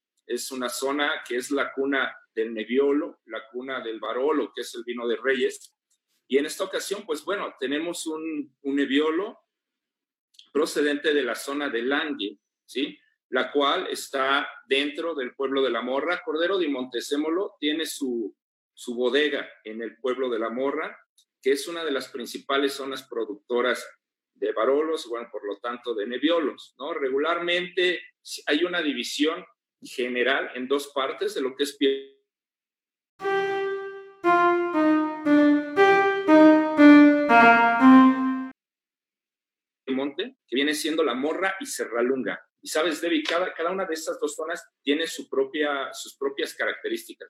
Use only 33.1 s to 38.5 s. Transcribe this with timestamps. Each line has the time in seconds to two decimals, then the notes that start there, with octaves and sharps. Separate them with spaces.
33.22 G4
34.24 F4
34.74 D#4
35.26 D4
35.77 G4
36.28 D#4
36.78 D4
37.30 A#3
37.80 C4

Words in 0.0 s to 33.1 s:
Es una zona que es la cuna del Nebbiolo, la cuna del Barolo, que es el vino de Reyes. Y en esta ocasión, pues bueno, tenemos un, un Nebbiolo procedente de la zona de Langhe, ¿sí? La cual está dentro del pueblo de la Morra. Cordero de Montesémolo tiene su, su bodega en el pueblo de la Morra, que es una de las principales zonas productoras de barolos, bueno, por lo tanto, de nebiolos, ¿no? Regularmente hay una división general en dos partes de lo que es